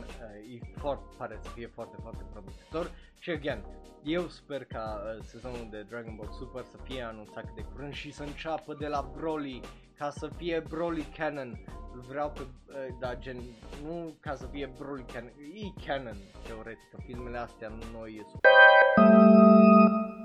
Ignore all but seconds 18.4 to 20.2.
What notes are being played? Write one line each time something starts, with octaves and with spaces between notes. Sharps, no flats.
C5 C#5 D#5 G5 B5 G6
G3 A3 E5 D#6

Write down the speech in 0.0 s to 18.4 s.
uh, e foarte, pare să fie foarte, foarte promițător și again, eu sper ca uh, sezonul de Dragon Ball Super să fie anunțat de curând și să înceapă de la Broly ca să fie Broly canon. Îl vreau pe, uh, da, gen, nu ca să fie Broly canon, e canon, teoretic, că filmele astea nu noi sunt